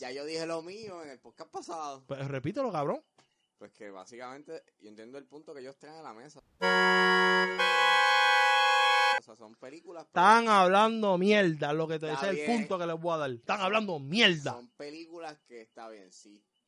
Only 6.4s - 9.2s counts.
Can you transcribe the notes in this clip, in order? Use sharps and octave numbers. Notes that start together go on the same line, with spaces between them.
F#3 A#4 C#5 B5
B4 C5 G#5 C6 C#6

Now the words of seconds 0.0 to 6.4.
Ya yo dije lo mío en el podcast pasado. Pues repítelo, cabrón. Pues que básicamente yo entiendo el punto que ellos traen a la mesa.